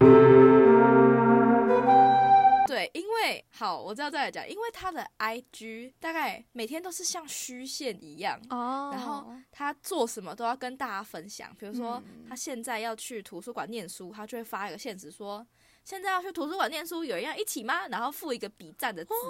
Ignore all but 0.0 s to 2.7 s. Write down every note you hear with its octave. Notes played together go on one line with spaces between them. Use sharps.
C3 A4
A4
A#3
B4
G5